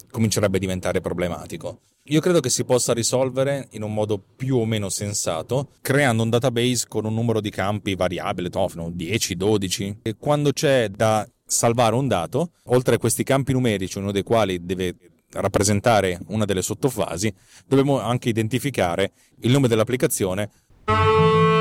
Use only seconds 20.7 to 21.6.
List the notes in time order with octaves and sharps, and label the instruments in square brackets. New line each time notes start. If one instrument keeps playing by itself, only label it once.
[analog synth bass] G2 [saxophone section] A3
[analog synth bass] D3
E3
E3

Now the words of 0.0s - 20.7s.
Comincerebbe a diventare problematico. Io credo che si possa risolvere in un modo più o meno sensato, creando un database con un numero di campi variabile, no, 10, 12, e quando c'è da salvare un dato, oltre a questi campi numerici, uno dei quali deve rappresentare una delle sottofasi, dobbiamo anche identificare il nome dell'applicazione